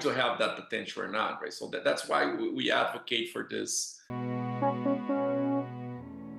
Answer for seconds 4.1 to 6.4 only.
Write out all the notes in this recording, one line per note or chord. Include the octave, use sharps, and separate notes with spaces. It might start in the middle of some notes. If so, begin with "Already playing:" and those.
Already playing: B2 G#3 B3 F#4
C#4
C#4
C#4
E2 B2 A3 C#4